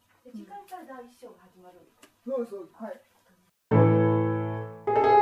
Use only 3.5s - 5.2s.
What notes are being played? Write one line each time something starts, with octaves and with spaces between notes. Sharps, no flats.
A2 E3 A4
G#4
A4
G#4